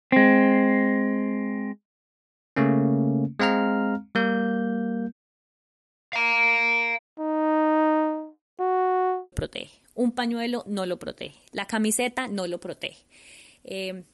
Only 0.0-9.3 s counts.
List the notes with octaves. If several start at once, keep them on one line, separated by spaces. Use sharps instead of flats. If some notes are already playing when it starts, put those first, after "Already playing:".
G#3 C4
C#3 A3 A#3 C#4
G#3 C4 F5 A#5 F6
G3 A#3 G6
F5 A#5
D#4
F#4